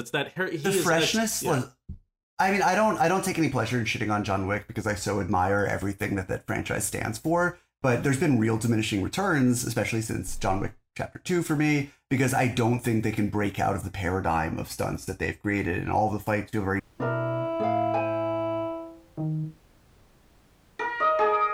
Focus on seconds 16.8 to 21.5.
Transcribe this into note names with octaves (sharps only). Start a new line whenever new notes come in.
B2 D4 E4 A#4
A2 G#4 F5
C5 G#5
D#3
A#4
D#5
G#4